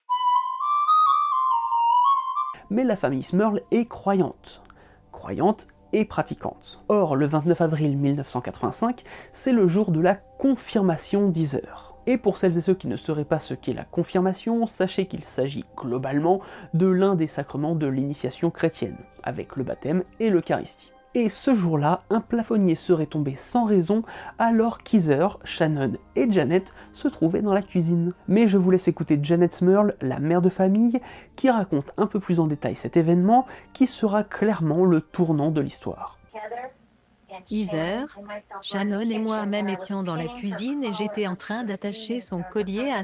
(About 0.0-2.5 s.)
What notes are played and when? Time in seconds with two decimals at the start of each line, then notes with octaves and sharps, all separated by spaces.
0.09 B5
0.25 B5
0.35 C6
0.60 D6
0.87 D#6
1.06 C#6
1.12 D6
1.32 C6
1.51 A#5
1.70 A#5
1.89 B5
2.04 C#6
2.15 C6
2.34 D6